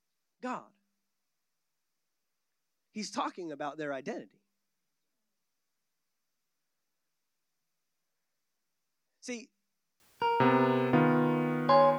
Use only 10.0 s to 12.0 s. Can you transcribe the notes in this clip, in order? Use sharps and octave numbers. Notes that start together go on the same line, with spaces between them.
A#4
C3 B3
D#3 B3 F4
C#5 G#5 C6